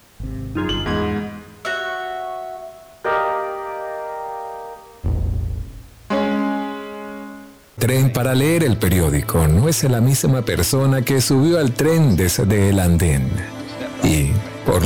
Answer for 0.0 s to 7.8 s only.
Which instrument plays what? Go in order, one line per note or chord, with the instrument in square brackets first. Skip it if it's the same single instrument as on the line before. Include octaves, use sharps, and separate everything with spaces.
[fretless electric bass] G#1 C3
[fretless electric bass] F#2 [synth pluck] D#4 F4 G#4
[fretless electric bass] G1 G2 [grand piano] F#7
[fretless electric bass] E2 [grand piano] G#2 [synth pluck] B3 G#6
[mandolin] F#4 C#5 E5
[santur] A#3 G4 D5 D#5
[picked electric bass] E1 A1
[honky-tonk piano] G#3 C#4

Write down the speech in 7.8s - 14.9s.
tren para leer el periódico no es la misma persona que subió al tren desde el andén. Y, por